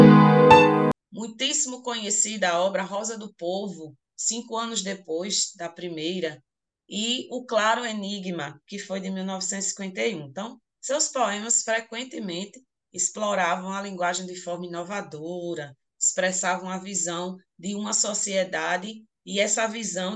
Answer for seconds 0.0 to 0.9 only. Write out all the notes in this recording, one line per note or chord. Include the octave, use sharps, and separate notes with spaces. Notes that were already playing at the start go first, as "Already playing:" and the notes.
Already playing: D#3 G#3 B3
A5